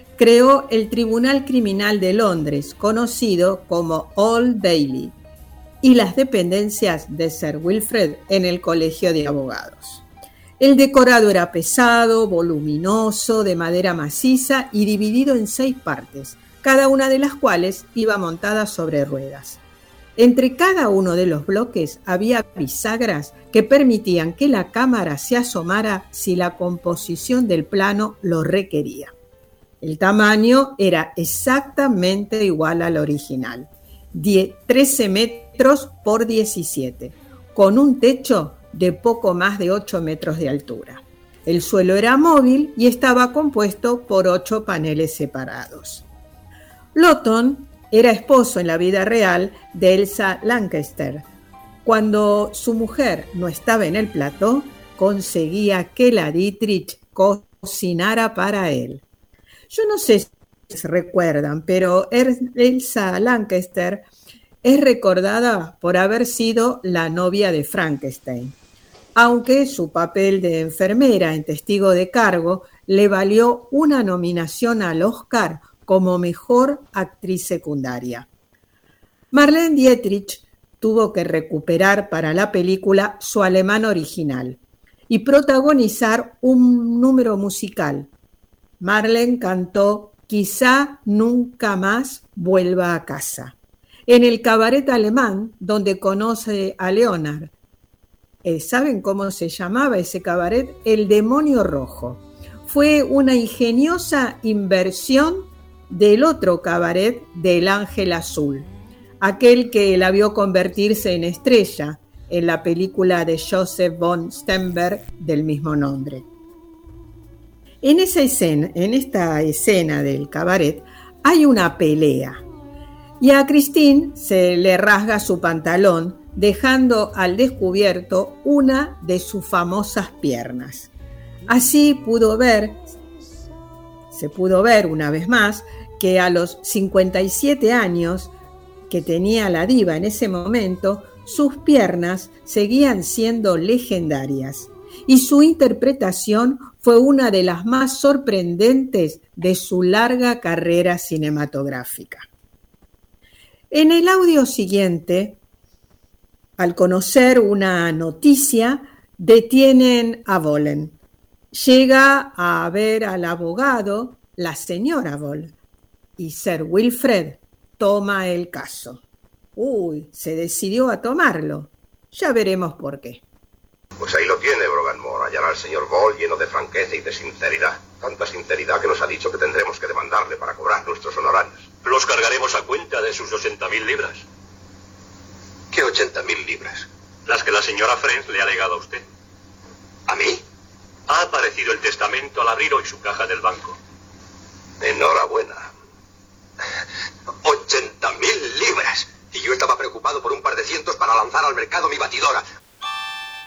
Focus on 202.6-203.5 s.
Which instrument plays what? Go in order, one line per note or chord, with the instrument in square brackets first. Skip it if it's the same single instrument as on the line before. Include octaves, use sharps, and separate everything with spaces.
[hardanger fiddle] G5 A5 [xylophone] C#6 D6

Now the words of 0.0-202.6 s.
creó el Tribunal Criminal de Londres, conocido como Old Bailey, y las dependencias de Sir Wilfred en el Colegio de Abogados. El decorado era pesado, voluminoso, de madera maciza y dividido en seis partes, cada una de las cuales iba montada sobre ruedas. Entre cada uno de los bloques había bisagras que permitían que la cámara se asomara si la composición del plano lo requería. El tamaño era exactamente igual al original, 13 metros por 17, con un techo de poco más de 8 metros de altura. El suelo era móvil y estaba compuesto por ocho paneles separados. Lawton era esposo en la vida real de Elsa Lancaster. Cuando su mujer no estaba en el plató, conseguía que la Dietrich cocinara para él. Yo no sé si recuerdan, pero Elsa Lancaster es recordada por haber sido la novia de Frankenstein, aunque su papel de enfermera en testigo de cargo le valió una nominación al Oscar como mejor actriz secundaria. Marlene Dietrich tuvo que recuperar para la película su alemán original y protagonizar un número musical. Marlene cantó Quizá nunca más vuelva a casa, en el cabaret alemán donde conoce a Leonard. Eh, ¿Saben cómo se llamaba ese cabaret? El Demonio Rojo. Fue una ingeniosa inversión del otro cabaret del Ángel Azul, aquel que la vio convertirse en estrella en la película de Joseph von Stenberg del mismo nombre. En, esa escena, en esta escena del cabaret hay una pelea y a Christine se le rasga su pantalón dejando al descubierto una de sus famosas piernas. Así pudo ver, se pudo ver una vez más, que a los 57 años que tenía la diva en ese momento, sus piernas seguían siendo legendarias y su interpretación fue una de las más sorprendentes de su larga carrera cinematográfica. En el audio siguiente, al conocer una noticia, detienen a Bolen. Llega a ver al abogado, la señora Bolen, y Sir Wilfred toma el caso. Uy, se decidió a tomarlo. Ya veremos por qué. Pues ahí lo tiene, Brogan Moore. Hallará al señor Ball lleno de franqueza y de sinceridad. Tanta sinceridad que nos ha dicho que tendremos que demandarle para cobrar nuestros honorarios. Los cargaremos a cuenta de sus 80.000 libras. ¿Qué 80.000 libras? Las que la señora Friends le ha legado a usted. ¿A mí? Ha aparecido el testamento al abrir hoy su caja del banco. Enhorabuena. ¡80.000 libras! Y yo estaba preocupado por un par de cientos para lanzar al mercado mi batidora.